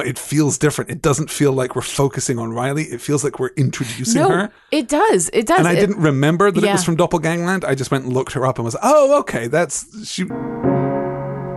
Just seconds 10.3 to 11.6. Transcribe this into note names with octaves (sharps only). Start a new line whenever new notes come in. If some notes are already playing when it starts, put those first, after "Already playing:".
Already playing: C#2 C3 D#3 A#3
C#2 C#3 F#3 C#4